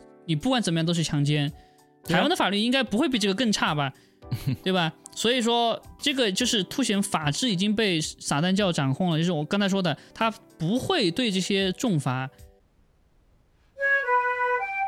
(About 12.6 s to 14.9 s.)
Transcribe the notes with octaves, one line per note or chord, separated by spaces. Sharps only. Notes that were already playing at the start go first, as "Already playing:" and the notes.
C#5
B4
G5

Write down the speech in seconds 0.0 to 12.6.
你不管怎么样都是强奸。台湾的法律应该不会比这个更差吧？对吧？所以说，这个就是凸显法治已经被撒旦教掌控了。就是我刚才说的，他不会对这些重罚。